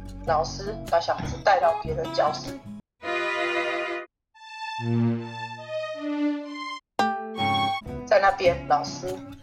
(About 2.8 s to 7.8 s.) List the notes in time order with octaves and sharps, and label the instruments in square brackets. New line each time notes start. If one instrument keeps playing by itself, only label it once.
[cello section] F4 G4 B4 D#5
[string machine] A5
A#2
A5
D#5
D4
C6
[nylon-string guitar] A3 [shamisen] G4
[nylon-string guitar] F2 G#2 C#3 [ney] G5 [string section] C#6